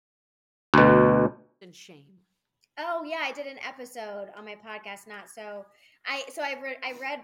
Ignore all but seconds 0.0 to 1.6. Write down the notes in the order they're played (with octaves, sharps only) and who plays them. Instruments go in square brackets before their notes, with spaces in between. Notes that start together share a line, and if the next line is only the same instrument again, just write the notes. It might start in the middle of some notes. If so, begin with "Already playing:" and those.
[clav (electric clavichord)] D2 B2